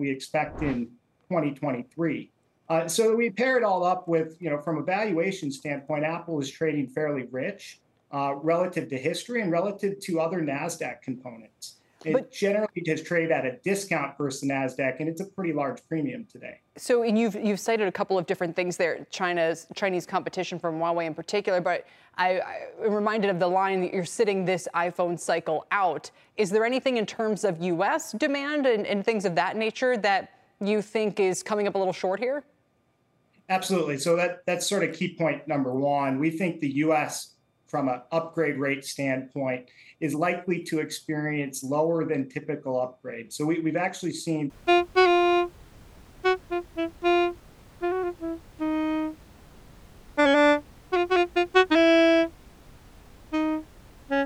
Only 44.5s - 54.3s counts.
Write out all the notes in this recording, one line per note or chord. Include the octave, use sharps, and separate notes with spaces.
F4
F#4
F4
F#4
F4
E4
F4
F4
F#4
F4
E4
D#4
D4
C#4
D4
F#4
F4
F#4
F4
F4
F#4
D#4
E4
D#4
C#4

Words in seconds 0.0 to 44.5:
we expect in 2023. Uh, so we pair it all up with, you know, from a valuation standpoint, Apple is trading fairly rich uh, relative to history and relative to other NASDAQ components. It but, generally does trade at a discount versus Nasdaq, and it's a pretty large premium today. So, and you've you've cited a couple of different things there, China's Chinese competition from Huawei in particular. But I, I'm reminded of the line that you're sitting this iPhone cycle out. Is there anything in terms of U.S. demand and, and things of that nature that you think is coming up a little short here? Absolutely. So that that's sort of key point number one. We think the U.S from an upgrade rate standpoint is likely to experience lower than typical upgrades. So we, have actually seen